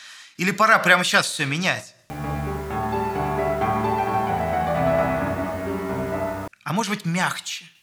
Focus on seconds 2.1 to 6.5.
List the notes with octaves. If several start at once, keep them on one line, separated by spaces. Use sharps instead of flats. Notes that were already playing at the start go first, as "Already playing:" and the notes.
Already playing: D2 G5
D2
G3
A2
G3 A5
D2 F#5
G3 E5
A2 G5
G3 A5
G5
A2
G5
E2 F#5
E5
E2 F#5
D5
C2 E5
E5
C2 E5
F#2
F#2
G3
C2
G2 E5